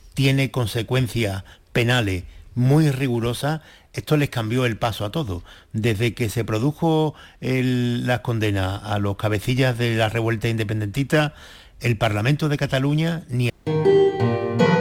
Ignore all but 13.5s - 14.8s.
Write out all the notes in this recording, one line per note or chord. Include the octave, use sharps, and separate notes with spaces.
D#3
G4
A#2
D#3 F3 A#4 B4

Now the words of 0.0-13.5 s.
tiene consecuencias penales muy rigurosas, esto les cambió el paso a todos. Desde que se produjo las condenas a los cabecillas de la revuelta independentista, el Parlamento de Cataluña ni